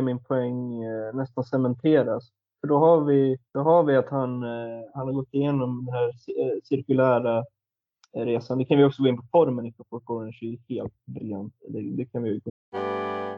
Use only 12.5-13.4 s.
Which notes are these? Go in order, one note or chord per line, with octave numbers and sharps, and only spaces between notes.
G2 A3 B3 G4 D5 G#5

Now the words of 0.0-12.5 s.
jag min poäng eh, nästan cementeras. För då har vi, då har vi att han, eh, han har gått igenom den här eh, cirkulära resan. Det kan vi också gå in på. Formen i Clockwork Orange är helt briljant. Det, det, kan vi gå